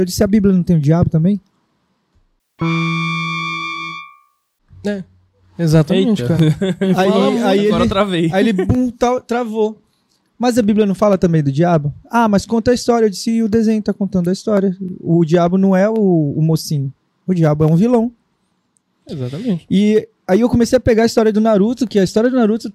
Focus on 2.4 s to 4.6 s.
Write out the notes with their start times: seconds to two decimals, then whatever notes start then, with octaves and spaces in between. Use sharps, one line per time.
2.61 E3 C#6 D6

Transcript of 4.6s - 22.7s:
Exatamente, Eita. cara. Aí, muito, aí agora ele, travei. aí ele bum, tal- travou. Mas a Bíblia não fala também do diabo? Ah, mas conta a história. Eu disse, e o desenho tá contando a história. O diabo não é o, o mocinho. O diabo é um vilão. Exatamente. E aí eu comecei a pegar a história do Naruto, que a história do Naruto